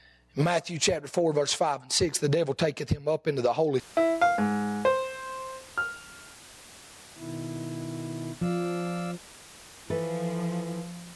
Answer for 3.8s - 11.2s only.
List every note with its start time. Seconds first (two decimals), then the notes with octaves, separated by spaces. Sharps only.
3.97 E4
4.21 F5
4.38 G#2
4.85 C5
5.78 F6
7.16 B2 D#3 E4
8.41 F3 D5 F5 E6
9.90 E3 F3 A4 B4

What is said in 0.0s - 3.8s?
Matthew chapter 4 verse 5 and 6, the devil taketh him up into the holy